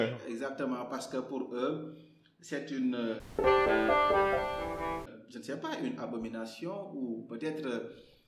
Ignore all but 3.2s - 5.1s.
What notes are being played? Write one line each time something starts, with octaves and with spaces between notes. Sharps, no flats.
A4
D4 G4 C5
A2 A4 D5
D4 C5 E5
G3 A4 D5
G5
D4 C5 E5
E3
E3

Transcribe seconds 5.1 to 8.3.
je ne sais pas, une abomination ou peut-être euh,